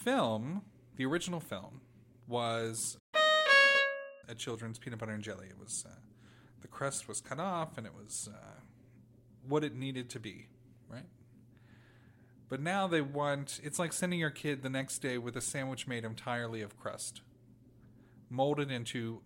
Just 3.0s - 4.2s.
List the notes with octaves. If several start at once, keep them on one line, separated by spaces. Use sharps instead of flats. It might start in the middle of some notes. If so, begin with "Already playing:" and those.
D#5
C#5